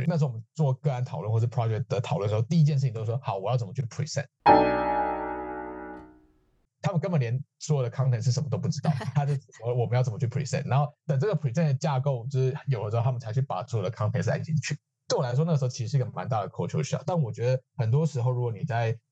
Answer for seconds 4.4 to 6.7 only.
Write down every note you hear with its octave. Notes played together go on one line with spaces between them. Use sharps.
B1 D4 A4 G5 G#5 A#5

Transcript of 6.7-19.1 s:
他们根本连所有的 content 是什么都不知道， 他就说我们要怎么去 present。然后等这个 present 的架构就是有了之后，他们才去把所有的 content 塞进去。对我来说，那个时候其实是一个蛮大的 culture shock。但我觉得很多时候，如果你在